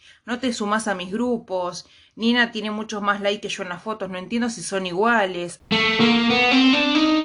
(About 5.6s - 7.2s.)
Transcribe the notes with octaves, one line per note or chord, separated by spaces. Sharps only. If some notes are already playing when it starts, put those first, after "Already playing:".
A3
A#3
B3
C4
D4
D#4